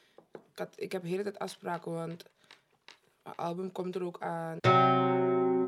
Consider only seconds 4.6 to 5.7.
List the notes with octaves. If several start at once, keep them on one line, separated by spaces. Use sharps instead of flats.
C3 F#3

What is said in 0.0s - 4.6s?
Ik, had, ik heb de hele tijd afspraken, want mijn album komt er ook aan.